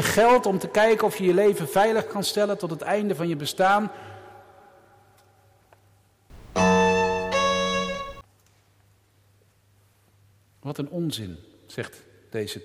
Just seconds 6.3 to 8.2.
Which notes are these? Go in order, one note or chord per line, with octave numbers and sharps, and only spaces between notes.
F#2 A5 B5
C#5